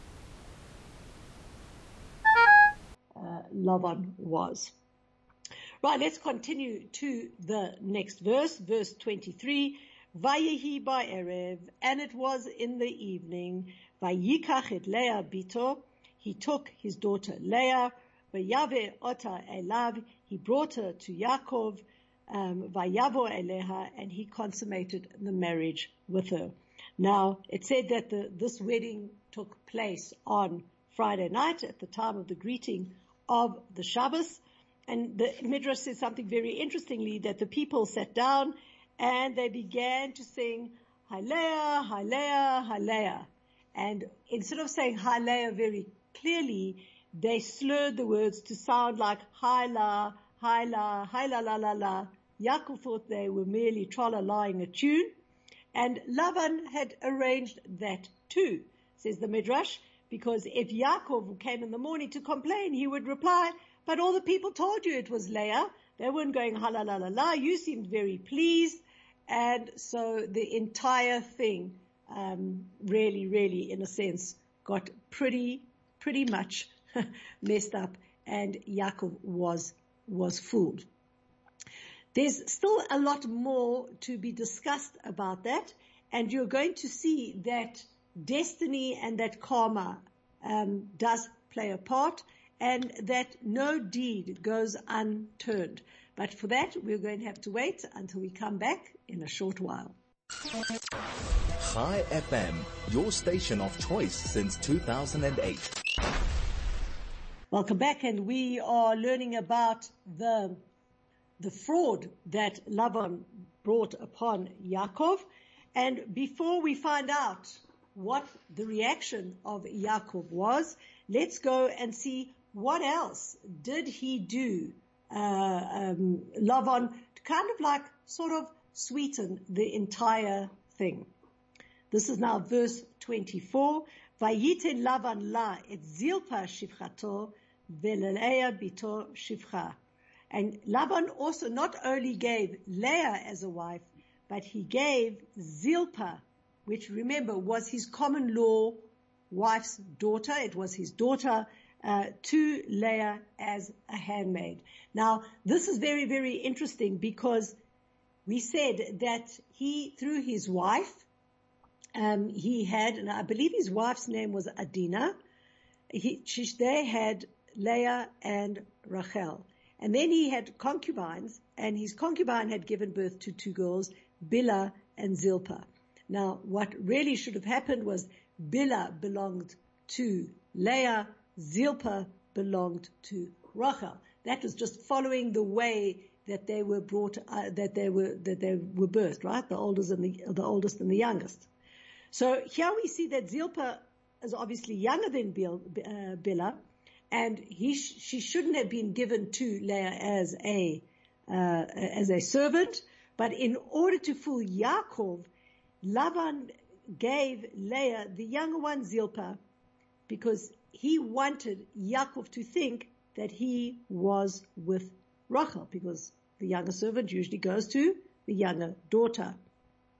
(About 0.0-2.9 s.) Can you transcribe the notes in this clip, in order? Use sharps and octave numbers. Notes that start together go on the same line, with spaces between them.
A5
A#4
G#5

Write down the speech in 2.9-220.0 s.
uh, Lavan was. Right, let's continue to the next verse, verse 23. Vayehi ba'erev, and it was in the evening, vayikach Leah bito, he took his daughter Leah, vayave ota elav, he brought her to Yaakov, um, Eleha, and he consummated the marriage with her. Now, it said that the, this wedding took place on Friday night at the time of the greeting of the Shabbos. And the Midrash says something very interestingly that the people sat down and they began to sing Halea, Halea, Halea. And instead of saying Halea very clearly, they slurred the words to sound like Haila, Haila, Haila la la la, Yaakov thought they were merely tra-la-lying a tune, and Lavan had arranged that too, says the Midrash, because if Yaakov came in the morning to complain, he would reply, but all the people told you it was Leah. They weren't going ha la la la la. You seemed very pleased. And so the entire thing, um, really, really, in a sense, got pretty, pretty much messed up and Yaakov was, was fooled. There's still a lot more to be discussed about that, and you're going to see that destiny and that karma um, does play a part, and that no deed goes unturned. But for that, we're going to have to wait until we come back in a short while. Chai FM, your station of choice since 2008. Welcome back, and we are learning about the the fraud that Laban brought upon Yaakov. And before we find out what the reaction of Yaakov was, let's go and see what else did he do, uh, um, to kind of like sort of sweeten the entire thing. This is now verse 24. Vayiten Lavan la et zilpa shivchato bito shivcha. And Laban also not only gave Leah as a wife, but he gave Zilpah, which remember was his common law wife's daughter. It was his daughter uh, to Leah as a handmaid. Now, this is very, very interesting because we said that he, through his wife, um, he had, and I believe his wife's name was Adina. He, she, they had Leah and Rachel. And then he had concubines, and his concubine had given birth to two girls, Bilhah and Zilpah. Now, what really should have happened was Bilhah belonged to Leah, Zilpah belonged to Rachel. That was just following the way that they were brought, uh, that they were, that they were birthed, right? The oldest and the, the oldest and the youngest. So here we see that Zilpah is obviously younger than Bil, uh, and he, sh- she shouldn't have been given to Leah as a, uh, as a servant, but in order to fool Yaakov, Lavan gave Leah, the younger one, Zilpah, because he wanted Yaakov to think that he was with Rachel, because the younger servant usually goes to the younger daughter.